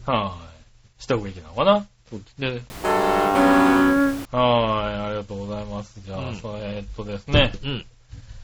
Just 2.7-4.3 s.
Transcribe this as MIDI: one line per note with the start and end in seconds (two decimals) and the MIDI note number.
2.83 3.84 43
2.83 3.27 54
2.83 3.27 56
2.83 3.27 69
3.34 3.92 54
3.34 3.92 59
3.34 4.21 61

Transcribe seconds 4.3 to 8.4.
はい、ありがとうございます。じゃあ、うんそえーっとですね、うん。